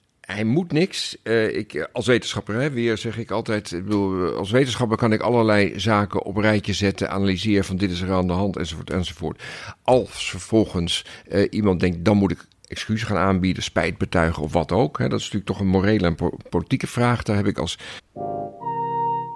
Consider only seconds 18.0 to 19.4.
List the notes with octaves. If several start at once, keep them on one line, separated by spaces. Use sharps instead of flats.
G#1 C#2 F#2 G4 D5 F5
C3 E3 G#3 A#4 A#5